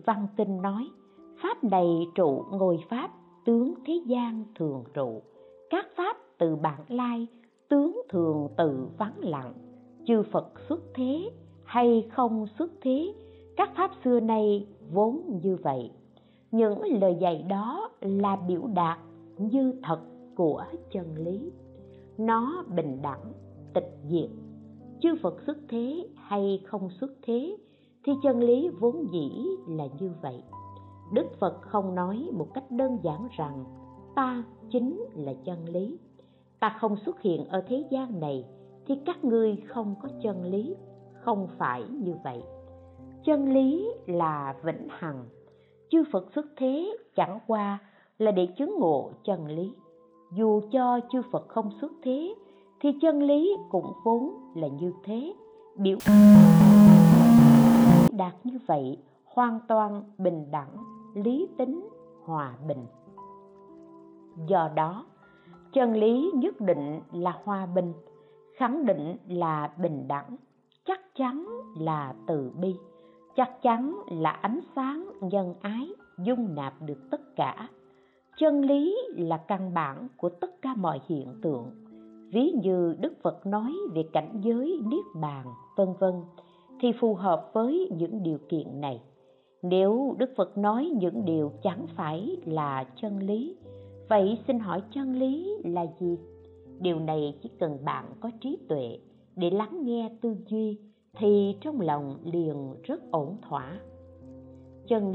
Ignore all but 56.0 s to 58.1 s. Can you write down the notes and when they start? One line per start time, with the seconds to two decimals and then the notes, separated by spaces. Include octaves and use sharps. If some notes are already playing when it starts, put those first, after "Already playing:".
56.08 G#3
56.34 E3
56.60 G#3
56.87 E3
57.12 A#3
57.38 D3
57.64 A#3
57.89 F3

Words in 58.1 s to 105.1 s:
đạt như vậy hoàn toàn bình đẳng, lý tính, hòa bình. Do đó, chân lý nhất định là hòa bình, khẳng định là bình đẳng, chắc chắn là từ bi chắc chắn là ánh sáng nhân ái dung nạp được tất cả. Chân lý là căn bản của tất cả mọi hiện tượng. Ví như đức phật nói về cảnh giới niết bàn, vân vân, thì phù hợp với những điều kiện này. Nếu đức phật nói những điều chẳng phải là chân lý, vậy xin hỏi chân lý là gì? Điều này chỉ cần bạn có trí tuệ để lắng nghe tư duy thì trong lòng liền rất ổn thỏa. Chân